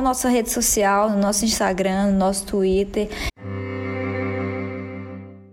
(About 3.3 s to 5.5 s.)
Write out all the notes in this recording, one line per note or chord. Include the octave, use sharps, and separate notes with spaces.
G2 C4